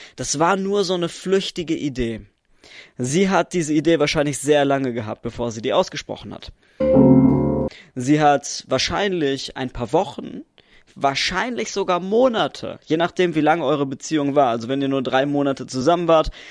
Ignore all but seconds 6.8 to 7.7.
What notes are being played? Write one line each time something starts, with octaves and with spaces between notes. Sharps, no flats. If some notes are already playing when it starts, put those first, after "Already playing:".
Already playing: D2 C5
C#3 F#3 A3 C4
D2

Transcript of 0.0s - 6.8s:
Das war nur so eine flüchtige Idee. Sie hat diese Idee wahrscheinlich sehr lange gehabt, bevor sie die ausgesprochen hat.